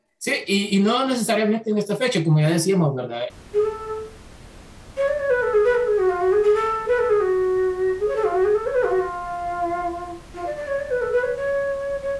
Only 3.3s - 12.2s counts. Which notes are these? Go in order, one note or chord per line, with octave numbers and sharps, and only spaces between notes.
G#4
A4
C#5
D5
C#5
B4
A4
G#4
B4
A4
G#4
F#4
F4
F#4
G#4
G#4
A4
B4
A4
G#4
F#4
G#4
C#5
A4
F4
F#4
G#4
A4
C#5
B4
F4
F#4
F4
F4
D5
D5
C#5
D5
B4
A4
B4
C#5
C#5
C#5